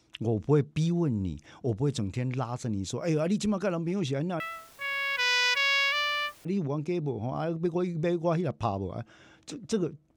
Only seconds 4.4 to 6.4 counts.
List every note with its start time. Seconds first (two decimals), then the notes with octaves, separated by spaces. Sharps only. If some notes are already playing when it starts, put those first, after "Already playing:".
Already playing: E5
4.80 C#5
5.17 B4
5.56 C#5
5.93 D5